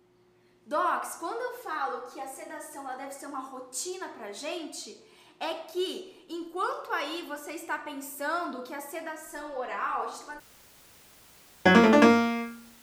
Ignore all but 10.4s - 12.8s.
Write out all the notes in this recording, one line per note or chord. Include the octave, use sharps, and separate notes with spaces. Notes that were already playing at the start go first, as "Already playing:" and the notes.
F#3
A#3
A3
D4
A#3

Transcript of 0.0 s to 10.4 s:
Docs, quando eu falo que a sedação ela deve ser uma rotina pra gente, é que enquanto aí você está pensando que a sedação oral, a gente está falando